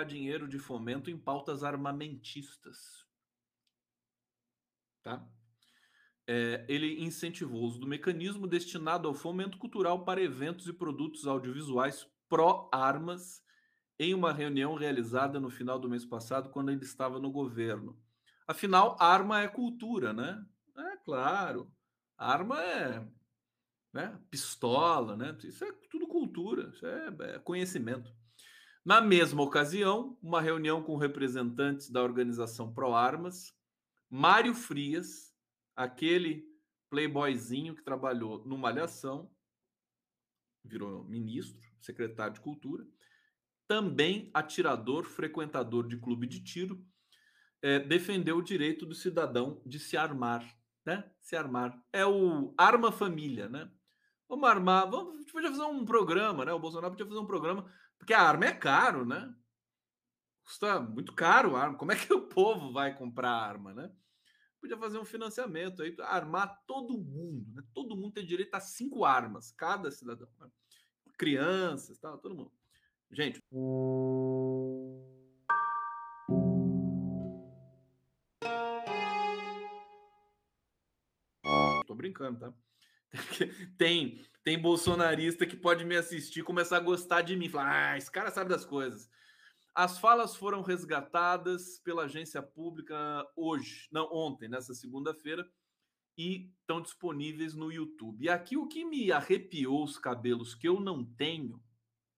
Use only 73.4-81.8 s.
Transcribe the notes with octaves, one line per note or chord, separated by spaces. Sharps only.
C3
A#5 D6 G6
F2 C3 F#3
A#3 A#4
G3 G#4
D2 C#6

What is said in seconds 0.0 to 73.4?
dinheiro de fomento em pautas armamentistas. Tá? É, ele incentivou o uso do mecanismo destinado ao fomento cultural para eventos e produtos audiovisuais pró-armas em uma reunião realizada no final do mês passado, quando ele estava no governo. Afinal, arma é cultura, né? É claro. Arma é né? pistola, né? Isso é tudo cultura, isso é, é conhecimento. Na mesma ocasião, uma reunião com representantes da organização Pro Armas, Mário Frias, aquele playboyzinho que trabalhou no Malhação, virou ministro, secretário de Cultura, também atirador, frequentador de clube de tiro, é, defendeu o direito do cidadão de se armar, né? Se armar. É o arma família, né? Vamos armar, vamos, a gente podia fazer um programa, né? O Bolsonaro podia fazer um programa, porque a arma é caro, né? Custa muito caro a arma. Como é que o povo vai comprar arma, né? Podia fazer um financiamento aí, armar todo mundo, né? Todo mundo tem direito a cinco armas, cada cidadão. Né? Crianças, tal, todo mundo. Gente,